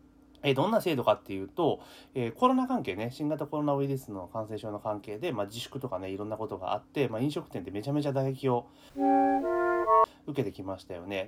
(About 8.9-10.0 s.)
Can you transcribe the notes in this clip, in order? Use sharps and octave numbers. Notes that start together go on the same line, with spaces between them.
C#4 G4 C#5 G5
F4 A#4 E5
A4 E5 A#5 C#6